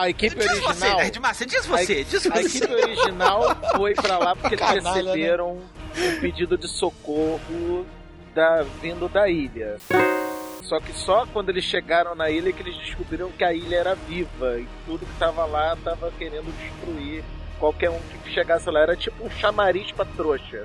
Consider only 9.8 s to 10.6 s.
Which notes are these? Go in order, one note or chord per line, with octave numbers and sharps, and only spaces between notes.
D#4 F#4 C5 C#5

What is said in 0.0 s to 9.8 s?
A equipe Diz você, original. Nerd Master, diz você, diz a você. equipe original foi pra lá porque eles né? receberam um pedido de socorro da, vindo da ilha.